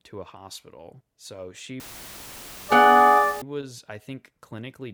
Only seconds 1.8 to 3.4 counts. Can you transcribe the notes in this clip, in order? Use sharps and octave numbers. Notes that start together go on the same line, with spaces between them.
B3 D4 G#4 D5 F#5